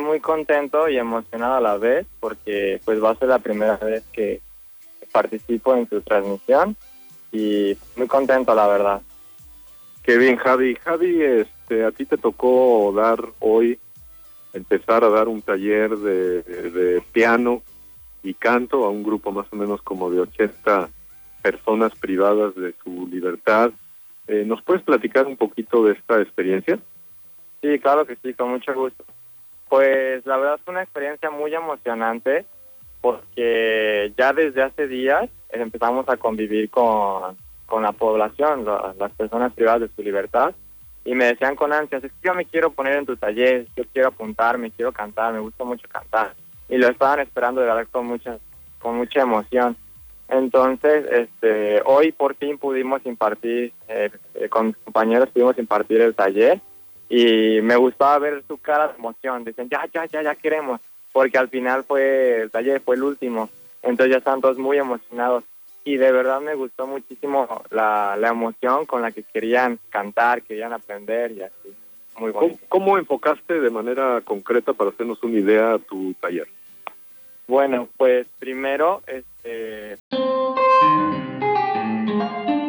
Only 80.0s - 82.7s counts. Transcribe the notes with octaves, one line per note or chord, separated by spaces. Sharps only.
C4
C5
D#3
G2
C3
G#4
G4
A2
G#3
F5
D4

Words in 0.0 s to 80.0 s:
muy contento y emocionado a la vez porque pues va a ser la primera vez que participo en su transmisión y muy contento la verdad. Qué bien, Javi. Javi, este, a ti te tocó dar hoy, empezar a dar un taller de, de piano y canto a un grupo más o menos como de 80 personas privadas de su libertad. Eh, ¿Nos puedes platicar un poquito de esta experiencia? Sí, claro que sí, con mucho gusto. Pues la verdad fue una experiencia muy emocionante porque ya desde hace días empezamos a convivir con, con la población, las personas privadas de su libertad, y me decían con ansias, es que yo me quiero poner en tu taller, yo quiero apuntarme, quiero cantar, me gusta mucho cantar. Y lo estaban esperando de verdad con mucha, con mucha emoción. Entonces, este, hoy por fin pudimos impartir, eh, con mis compañeros pudimos impartir el taller y me gustaba ver su cara de emoción, dicen, ya, ya, ya, ya queremos, porque al final fue, el taller fue el último, entonces ya están todos muy emocionados y de verdad me gustó muchísimo la, la emoción con la que querían cantar, querían aprender y así, muy bonito. ¿Cómo, ¿Cómo enfocaste de manera concreta para hacernos una idea tu taller? Bueno, pues primero este,